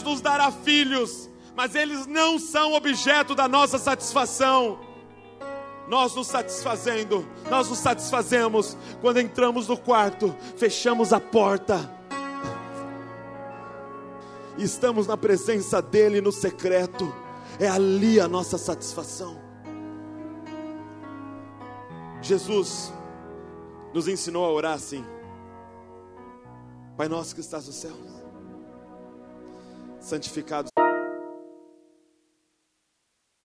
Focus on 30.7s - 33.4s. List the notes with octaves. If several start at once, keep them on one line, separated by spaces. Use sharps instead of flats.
D#4 F4 A#4 D#5 E5 A#5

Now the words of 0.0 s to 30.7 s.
nos dará filhos, mas eles não são objeto da nossa satisfação. Nós nos satisfazendo, nós nos satisfazemos quando entramos no quarto, fechamos a porta e estamos na presença dEle no secreto, é ali a nossa satisfação. Jesus nos ensinou a orar assim: Pai nosso que estás no céu santificado